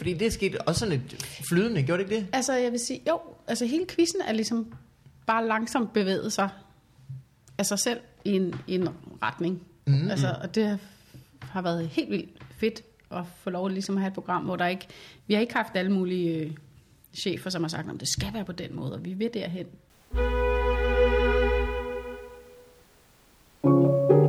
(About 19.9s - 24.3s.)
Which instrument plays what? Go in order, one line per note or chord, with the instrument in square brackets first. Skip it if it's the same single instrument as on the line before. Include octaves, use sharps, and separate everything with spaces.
[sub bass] A#1 [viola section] B3 G#4 B4
[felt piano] C#3 F3 C#6
C#5
D3 G4 G#4 A#4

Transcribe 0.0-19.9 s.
Fordi det skete også sådan lidt flydende, gjorde det ikke det? altså, jeg vil sige, jo, altså hele quizzen er ligesom bare langsomt bevæget sig af sig selv i en, i en retning. Mhm. Mm-hmm. Altså, og det har været helt vildt fedt at få lov at ligesom at have et program, hvor der ikke, vi har ikke haft alle mulige øh, chefer, som har sagt, at det skal være på den måde, og vi vil derhen.